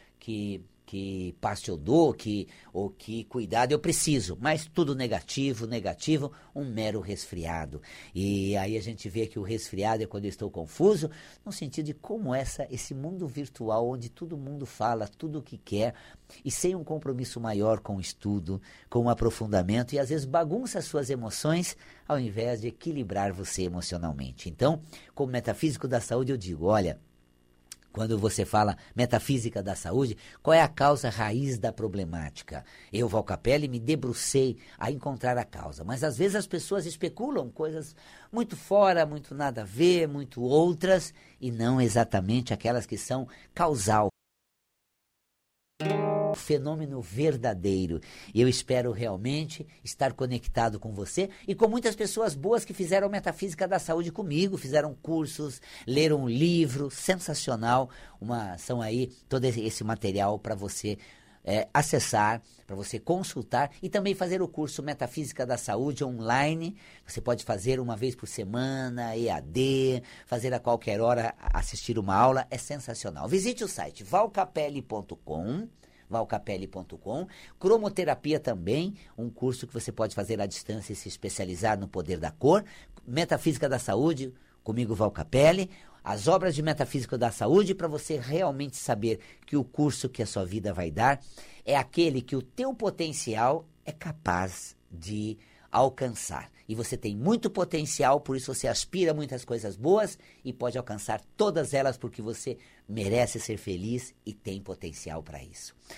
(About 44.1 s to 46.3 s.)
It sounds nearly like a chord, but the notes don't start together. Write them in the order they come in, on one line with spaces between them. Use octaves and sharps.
D#3 G3 G#3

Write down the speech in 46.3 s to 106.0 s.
fenômeno verdadeiro. E eu espero realmente estar conectado com você e com muitas pessoas boas que fizeram metafísica da saúde comigo, fizeram cursos, leram um livro sensacional, uma são aí todo esse material para você é, acessar, para você consultar e também fazer o curso Metafísica da Saúde online. Você pode fazer uma vez por semana, EAD, fazer a qualquer hora, assistir uma aula, é sensacional. Visite o site valcapelli.com valcapelli.com. Cromoterapia também, um curso que você pode fazer à distância e se especializar no poder da cor. Metafísica da Saúde, comigo Val Capelli, as obras de metafísica da saúde para você realmente saber que o curso que a sua vida vai dar é aquele que o teu potencial é capaz de alcançar. E você tem muito potencial, por isso você aspira muitas coisas boas e pode alcançar todas elas porque você merece ser feliz e tem potencial para isso.